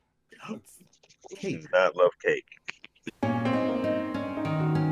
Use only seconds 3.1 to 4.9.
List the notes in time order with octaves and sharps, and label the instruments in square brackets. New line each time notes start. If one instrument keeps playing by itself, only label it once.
[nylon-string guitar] A#2 [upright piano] C#4
[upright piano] C4
[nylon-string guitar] D#4
[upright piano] A#3
[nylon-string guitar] D#4
[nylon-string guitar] C#4 [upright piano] D4
[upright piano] D#4
[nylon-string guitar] D#3
[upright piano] F#4
[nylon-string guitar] C#4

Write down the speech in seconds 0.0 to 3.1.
It's, Cake. I love cake.